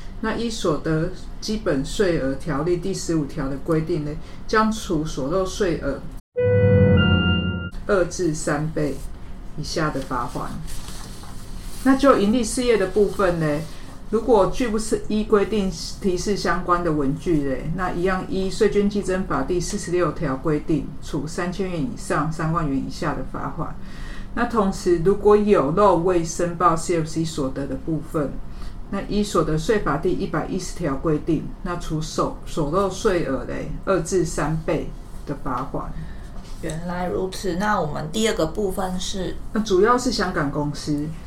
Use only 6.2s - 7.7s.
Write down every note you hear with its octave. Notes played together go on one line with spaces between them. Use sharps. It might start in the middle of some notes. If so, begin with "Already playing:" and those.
F#1 F2 G#2 B4
F6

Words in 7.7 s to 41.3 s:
二至三倍以下的罚款。那就盈利事业的部分呢，如果拒不是依规定提示相关的文具嘞，那一样依税捐稽征法第四十六条规定，处三千元以上三万元以下的罚款。那同时，如果有漏未申报 CFC 所得的部分，那依所得税法第一百一十条规定，那处所所漏税额嘞二至三倍的罚款。原来如此，那我们第二个部分是，那主要是香港公司。